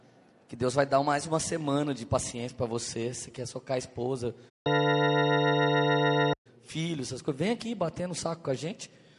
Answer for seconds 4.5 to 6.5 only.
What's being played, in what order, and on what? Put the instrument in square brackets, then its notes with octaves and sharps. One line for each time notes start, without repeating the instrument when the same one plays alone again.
[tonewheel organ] D3 A4 B4 F5 A#6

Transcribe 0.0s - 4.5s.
Que Deus vai dar mais uma semana de paciência para você. Se quer socar a esposa,